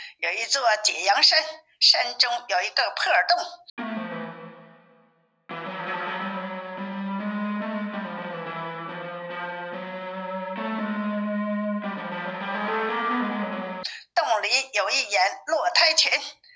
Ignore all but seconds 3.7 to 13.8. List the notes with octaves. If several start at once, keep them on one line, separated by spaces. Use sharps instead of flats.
A#3
A3
F3
E3
E3
F#3
F3
F#3
F3
F#3
G3
F#3
G3
G#3
A3
G#3
G3
F3
F3
E3
E3
F3
F3
F#3
A3
G#3
G3
F3
F3
F#3
G3
G#3
A3
A#3
B3
G#3
G#3
F#3
F#3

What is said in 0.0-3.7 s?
有一座解阳山，山中有一个破洞，